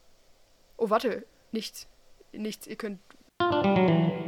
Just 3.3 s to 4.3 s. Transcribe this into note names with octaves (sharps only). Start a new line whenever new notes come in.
F4
D4
G3
F#3
E3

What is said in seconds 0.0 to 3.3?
Oh, warte. Nichts. Nichts. Ihr könnt